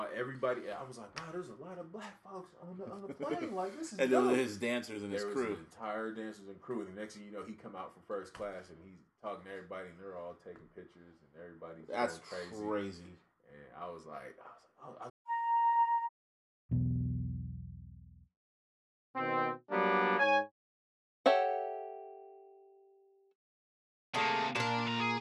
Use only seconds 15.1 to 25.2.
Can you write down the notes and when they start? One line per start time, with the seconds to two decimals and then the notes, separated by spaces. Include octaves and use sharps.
15.26 A#5
16.71 B1 E2 B2
19.16 B2 D#3 C4
19.71 F#3 G3 A#3 B3 D4
20.19 G#2 C#5 G#5
21.26 G4 A4 C#5 E5 F#5
24.14 C3 A3 A#3 G#4
24.56 A#2 D4 A#4 A5
24.86 D3 A#5
25.00 G#4